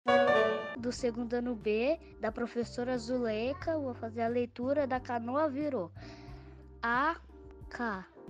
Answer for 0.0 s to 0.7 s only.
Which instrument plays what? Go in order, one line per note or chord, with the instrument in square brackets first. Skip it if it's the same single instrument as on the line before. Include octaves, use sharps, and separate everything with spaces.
[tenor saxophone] B3 [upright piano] C#5
[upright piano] D5
[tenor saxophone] A3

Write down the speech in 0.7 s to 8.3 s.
do segundo ano B, da professora Zuleika. Vou fazer a leitura da canoa virou. A, K,